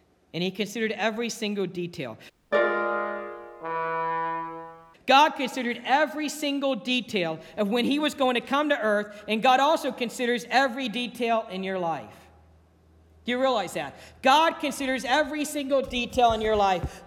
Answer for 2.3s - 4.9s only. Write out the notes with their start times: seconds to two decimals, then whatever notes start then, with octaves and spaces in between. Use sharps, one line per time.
2.52 G#3 F4 A#4 D5
3.63 E3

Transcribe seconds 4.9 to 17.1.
God considered every single detail of when He was going to come to earth, and God also considers every detail in your life. Do you realize that? God considers every single detail in your life.